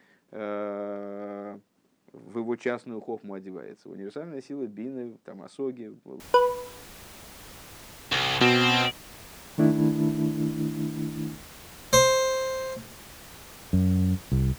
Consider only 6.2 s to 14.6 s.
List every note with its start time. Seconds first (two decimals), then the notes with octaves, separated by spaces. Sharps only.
6.34 B4
8.12 C2
8.41 B2 C4
9.58 D#3 A3 D4 E4
11.93 C5
13.73 F#2
14.32 C2